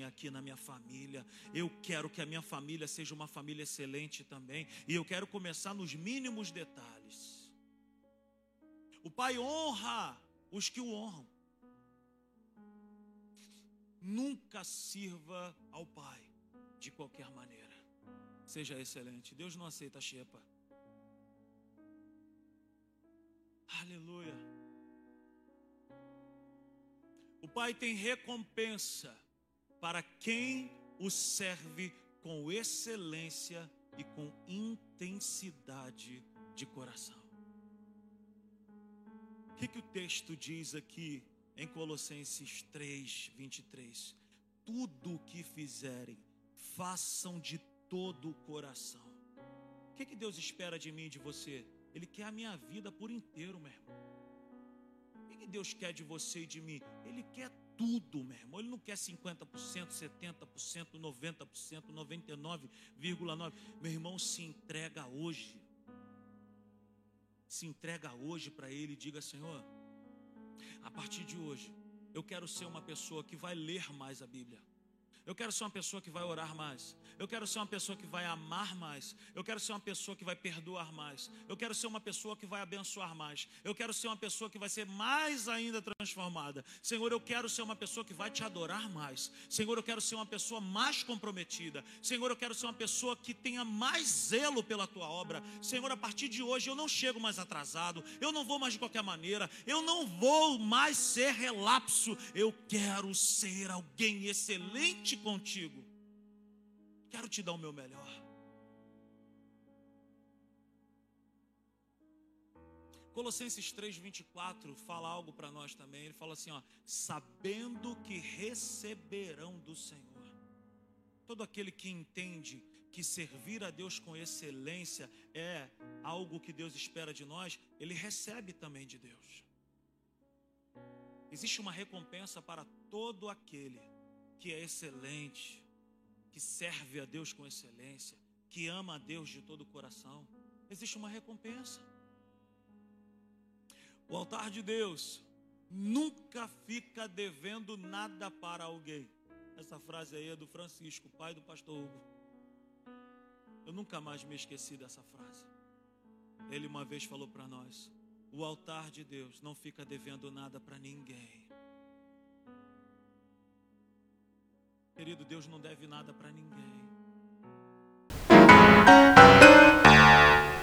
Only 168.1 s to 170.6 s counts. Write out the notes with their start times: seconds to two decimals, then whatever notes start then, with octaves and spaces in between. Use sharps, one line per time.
168.30 D#3 F#3 G#3 A#3 E4 F4
168.49 A1 F2 G#3 B5 F#6 C#7
168.87 C#4 F#5 A#5 G6
169.16 C2 F#2 B4 G5 E6 F#6
169.41 D4 D#4 C5 C#5 F#6 D#7
169.85 D2